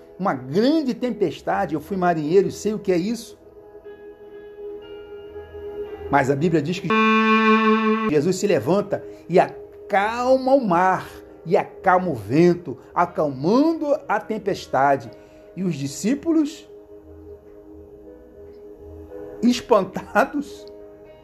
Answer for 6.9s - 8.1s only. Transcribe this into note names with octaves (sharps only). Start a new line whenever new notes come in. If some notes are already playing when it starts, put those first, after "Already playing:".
Already playing: A3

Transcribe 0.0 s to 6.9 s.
uma grande tempestade. Eu fui marinheiro e sei o que é isso. Mas a Bíblia diz que